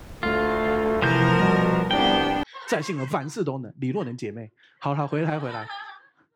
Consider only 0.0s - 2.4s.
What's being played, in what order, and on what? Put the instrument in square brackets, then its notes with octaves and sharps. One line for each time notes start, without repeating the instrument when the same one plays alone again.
[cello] D2 [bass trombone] A3 [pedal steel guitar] F4
[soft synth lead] C3 [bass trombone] E3 [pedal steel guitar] F3 B3 G6 [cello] A#4
[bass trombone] B2 [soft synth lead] G3
[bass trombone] C2 [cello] B3 D4 [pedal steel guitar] G5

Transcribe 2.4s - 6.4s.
在信的凡事都能，李若能姐妹，好了，回来回来。